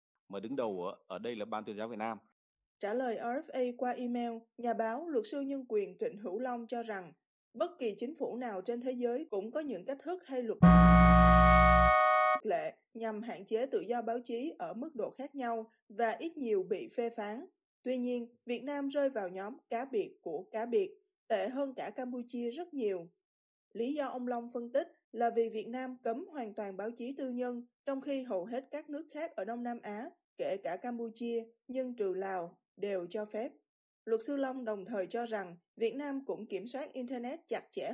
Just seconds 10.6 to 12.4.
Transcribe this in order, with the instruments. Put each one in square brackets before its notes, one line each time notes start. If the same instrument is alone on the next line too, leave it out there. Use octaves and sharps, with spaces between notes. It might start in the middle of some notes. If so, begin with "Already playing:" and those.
[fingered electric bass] B1 F3 [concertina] D#5 F#5 C#6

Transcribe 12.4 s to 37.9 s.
lệ nhằm hạn chế tự do báo chí ở mức độ khác nhau và ít nhiều bị phê phán. Tuy nhiên, Việt Nam rơi vào nhóm cá biệt của cá biệt, tệ hơn cả Campuchia rất nhiều. Lý do ông Long phân tích là vì Việt Nam cấm hoàn toàn báo chí tư nhân, trong khi hầu hết các nước khác ở Đông Nam Á, kể cả Campuchia, nhưng trừ Lào, đều cho phép. Luật sư Long đồng thời cho rằng Việt Nam cũng kiểm soát Internet chặt chẽ